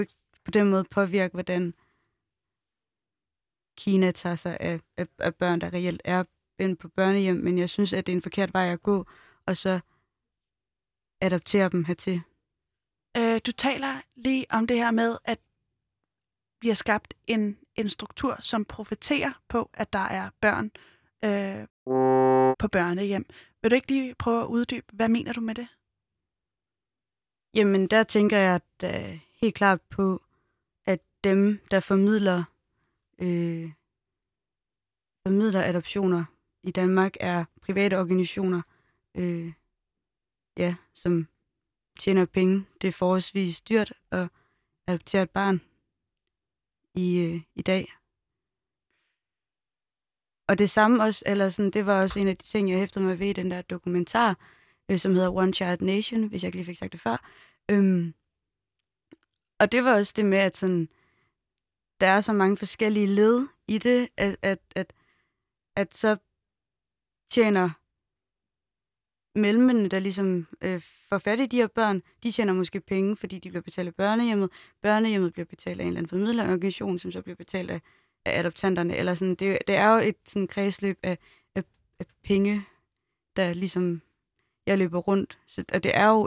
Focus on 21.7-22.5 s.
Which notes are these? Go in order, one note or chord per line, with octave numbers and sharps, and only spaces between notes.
C3